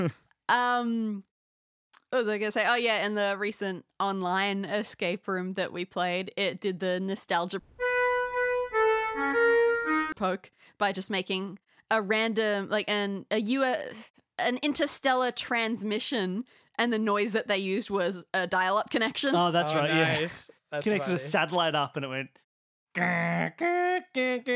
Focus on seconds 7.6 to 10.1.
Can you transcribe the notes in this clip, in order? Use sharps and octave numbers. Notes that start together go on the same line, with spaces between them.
B4
B4
A4
C#4
A#4
D#4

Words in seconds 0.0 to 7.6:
um, was I gonna say? Oh yeah, in the recent online escape room that we played, it did the nostalgia